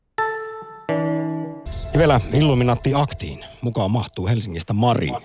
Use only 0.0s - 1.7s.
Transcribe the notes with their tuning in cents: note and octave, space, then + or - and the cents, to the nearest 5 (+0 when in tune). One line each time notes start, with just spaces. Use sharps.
A4 +0 A5 +5
E3 -45 D4 -30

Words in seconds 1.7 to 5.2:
Ja vielä Illuminati Aktiin. Mukaan mahtuu Helsingistä Mari.